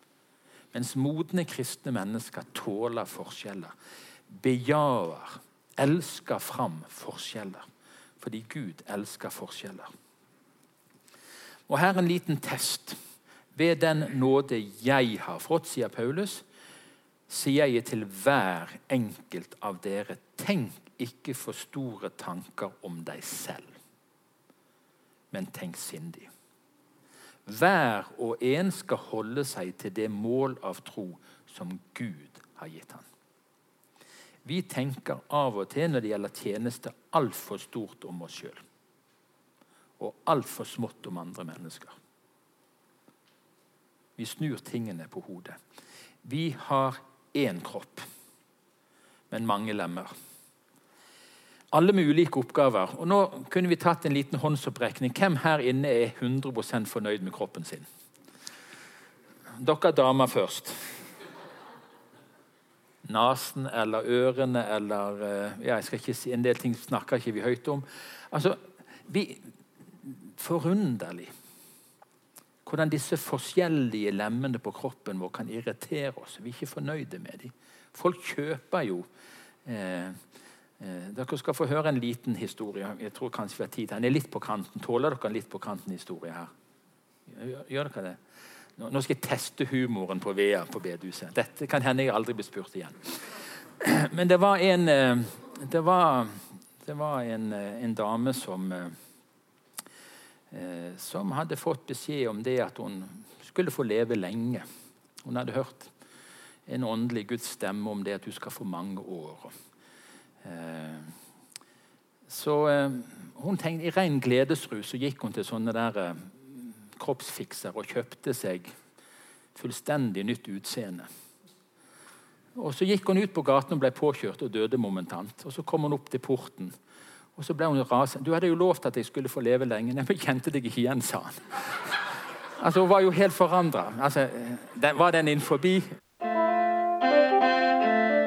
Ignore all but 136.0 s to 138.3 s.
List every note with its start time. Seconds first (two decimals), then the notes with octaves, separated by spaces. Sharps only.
136.21 A3 F4
136.35 E4
136.48 F4
137.01 C4 F4
137.10 D4
137.31 G4
137.40 C4 F4
137.60 F4
137.80 A3
138.09 D4